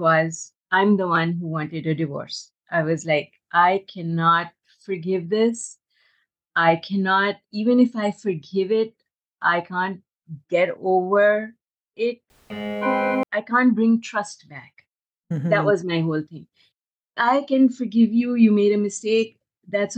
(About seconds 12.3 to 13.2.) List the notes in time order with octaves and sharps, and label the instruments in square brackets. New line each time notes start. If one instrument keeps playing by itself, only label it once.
[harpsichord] G#2
[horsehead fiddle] C4 [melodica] B4 G5 C6